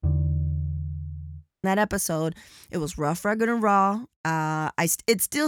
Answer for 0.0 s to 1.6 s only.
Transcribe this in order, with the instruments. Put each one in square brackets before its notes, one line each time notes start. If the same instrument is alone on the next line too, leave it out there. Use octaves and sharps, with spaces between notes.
[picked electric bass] E2 D3